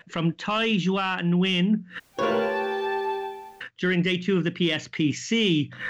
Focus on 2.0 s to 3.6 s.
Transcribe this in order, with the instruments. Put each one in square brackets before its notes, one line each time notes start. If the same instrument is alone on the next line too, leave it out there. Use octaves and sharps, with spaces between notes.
[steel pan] A3 F4 B4 [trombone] G4 [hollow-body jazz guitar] A#4 C#5 [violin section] G5 A5